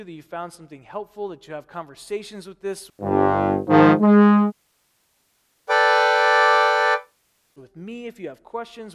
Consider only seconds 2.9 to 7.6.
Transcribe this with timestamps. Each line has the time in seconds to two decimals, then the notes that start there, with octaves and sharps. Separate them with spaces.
3.02 G1 G2
3.68 G#2 D#3 F3
4.00 G#3
5.69 A4 B4 D5 G5 D6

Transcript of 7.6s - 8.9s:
with me if you have questions,